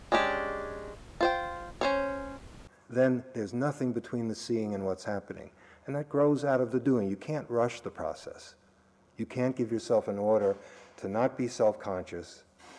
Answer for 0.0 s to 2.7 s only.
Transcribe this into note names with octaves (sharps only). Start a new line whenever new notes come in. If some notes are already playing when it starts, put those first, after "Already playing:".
G#3 C#4 D4 G4
F4 C5 G5
C#4 C5 C#5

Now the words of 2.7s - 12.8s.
Then there's nothing between the seeing and what's happening. And that grows out of the doing. You can't rush the process. You can't give yourself an order to not be self conscious,